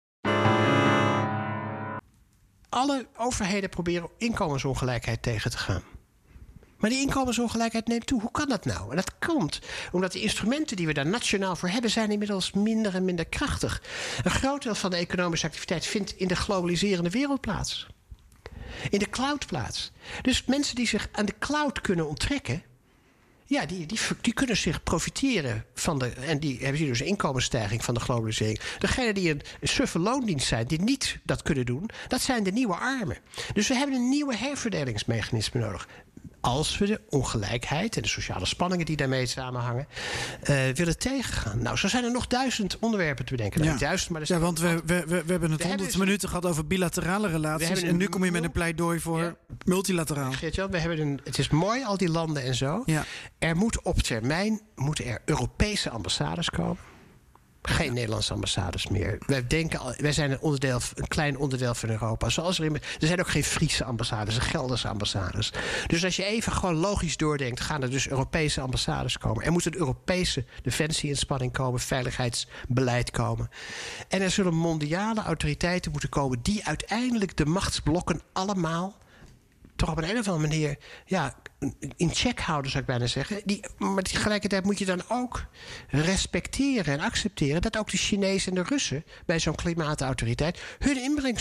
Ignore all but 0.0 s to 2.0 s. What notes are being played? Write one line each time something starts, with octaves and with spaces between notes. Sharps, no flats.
G#2 F3 A3 D4 G#4
A2
C#3
G#2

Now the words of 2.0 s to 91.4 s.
Alle overheden proberen inkomensongelijkheid tegen te gaan. Maar die inkomensongelijkheid neemt toe. Hoe kan dat nou? En dat komt omdat de instrumenten die we daar nationaal voor hebben... zijn inmiddels minder en minder krachtig. Een groot deel van de economische activiteit vindt in de globaliserende wereld plaats. In de cloud plaats. Dus mensen die zich aan de cloud kunnen onttrekken... Ja, die, die, die kunnen zich profiteren van de. En die hebben zien dus een inkomensstijging van de globalisering. Degenen die een, een suffe loondienst zijn, die niet dat kunnen doen, dat zijn de nieuwe armen. Dus we hebben een nieuwe herverdelingsmechanisme nodig. Als we de ongelijkheid en de sociale spanningen die daarmee samenhangen, eh, willen tegengaan. Nou, zo zijn er nog duizend onderwerpen te bedenken. Ja. niet duizend, maar Ja, want we, we, we, we hebben het honderd dus- minuten gehad over bilaterale relaties. En nu kom je met een pleidooi voor Ja. multilateraal. Geert-Jan, we hebben een, het is mooi, al die landen en zo. Ja. Er moet op termijn moeten er Europese ambassades komen. Geen Nederlandse ambassades meer. Wij, denken wij zijn een, onderdeel, een klein onderdeel van Europa. Zoals er, in, er zijn ook geen Friese ambassades, er Gelderse ambassades. Dus als je even gewoon logisch doordenkt, gaan er dus Europese ambassades komen. Er moet een Europese defensieinspanning komen, veiligheidsbeleid komen. En er zullen mondiale autoriteiten moeten komen die uiteindelijk de machtsblokken allemaal toch op een, een of andere manier ja, in check houden, zou ik bijna zeggen. Die, maar tegelijkertijd moet je dan ook respecteren en accepteren dat ook de Chinezen en de Russen bij zo'n klimaatautoriteit hun inbreng